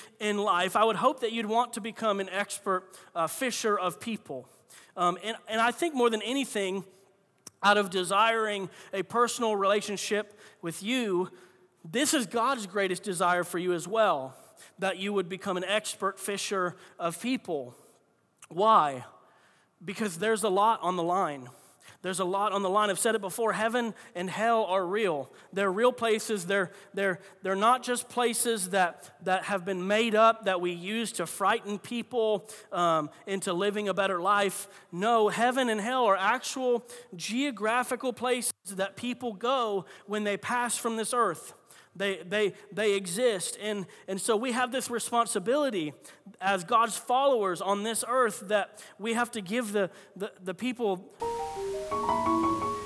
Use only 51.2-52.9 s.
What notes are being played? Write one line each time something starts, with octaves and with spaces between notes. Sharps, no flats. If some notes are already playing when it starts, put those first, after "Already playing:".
A#4 A#5
G5
G4
D#5
G#4 C#6
A#5
E5 B5
E4 C#6
C#5 C#6
G#4 C#6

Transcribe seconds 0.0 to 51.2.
in life, I would hope that you'd want to become an expert uh, fisher of people. Um, and, and I think more than anything, out of desiring a personal relationship with you, this is God's greatest desire for you as well that you would become an expert fisher of people. Why? Because there's a lot on the line. There's a lot on the line. I've said it before heaven and hell are real. They're real places. They're, they're, they're not just places that, that have been made up that we use to frighten people um, into living a better life. No, heaven and hell are actual geographical places that people go when they pass from this earth. They, they, they exist. And, and so we have this responsibility as God's followers on this earth that we have to give the, the, the people